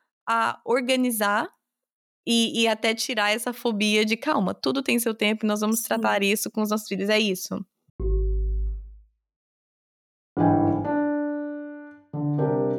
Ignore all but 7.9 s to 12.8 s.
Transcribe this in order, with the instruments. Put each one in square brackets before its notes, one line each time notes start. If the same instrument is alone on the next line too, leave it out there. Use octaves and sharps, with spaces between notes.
[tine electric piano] G#1
[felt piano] G1 G#2 E3 G5 G#5
D4
D3
C3 G3 D4 G4 A#4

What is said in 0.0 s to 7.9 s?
a organizar e, e até tirar essa fobia de calma, tudo tem seu tempo e nós vamos Sim. tratar isso com os nossos filhos, é isso.